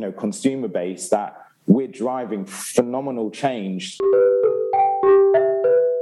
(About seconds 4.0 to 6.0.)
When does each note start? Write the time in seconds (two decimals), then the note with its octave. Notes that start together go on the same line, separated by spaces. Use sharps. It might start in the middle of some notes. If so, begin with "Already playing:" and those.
Already playing: G4
4.13 B4
4.43 A4
4.73 G5
5.03 G4
5.34 E5
5.64 B4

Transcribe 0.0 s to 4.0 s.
know consumer base that we're driving phenomenal change